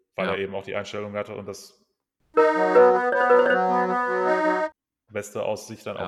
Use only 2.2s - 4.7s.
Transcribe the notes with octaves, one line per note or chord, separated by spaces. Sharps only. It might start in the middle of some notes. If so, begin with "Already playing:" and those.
D#4 A#4
F#3
B3 B4
B3
B3 C#5
C5
F#3 B4
C5
C#5
F#3 C5
B3
B3
F#3
D#4
F#3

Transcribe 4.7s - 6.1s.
Beste aus sich dann ja.